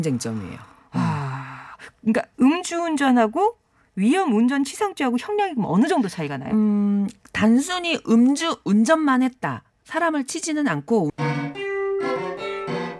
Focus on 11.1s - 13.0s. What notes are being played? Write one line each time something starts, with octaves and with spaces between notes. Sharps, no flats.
C#3 A#3
G4
B3 E4
F3
G3 A4
E3 A#3